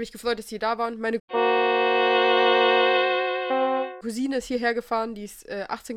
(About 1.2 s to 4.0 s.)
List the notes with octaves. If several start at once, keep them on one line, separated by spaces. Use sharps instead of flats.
A#3 F#4 C5
C4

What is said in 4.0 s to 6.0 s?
Cousine ist hierher gefahren. Die ist äh, 18